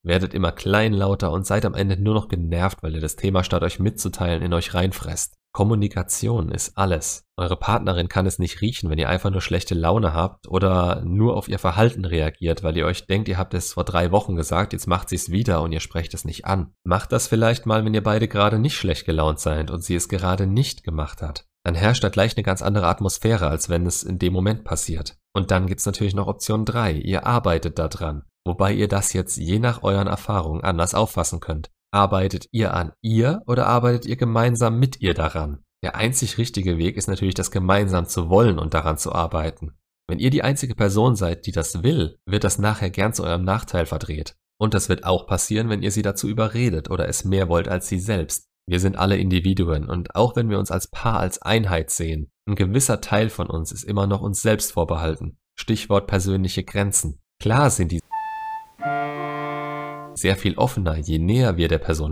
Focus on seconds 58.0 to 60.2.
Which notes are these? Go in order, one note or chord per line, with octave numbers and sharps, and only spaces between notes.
A5
D3 F5
F4